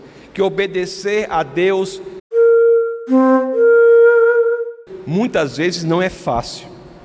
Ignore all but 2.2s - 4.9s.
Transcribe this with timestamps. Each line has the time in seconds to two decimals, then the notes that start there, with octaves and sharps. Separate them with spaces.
2.33 A#4
3.09 C4
3.53 A#4